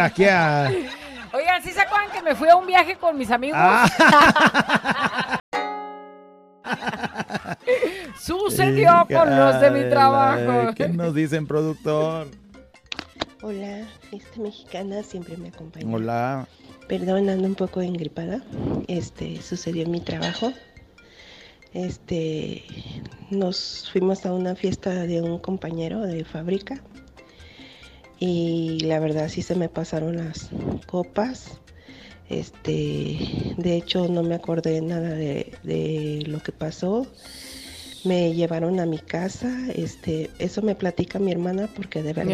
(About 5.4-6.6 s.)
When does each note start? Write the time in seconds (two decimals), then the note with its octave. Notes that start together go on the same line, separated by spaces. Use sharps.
5.53 F#3 C#4 D4 G#4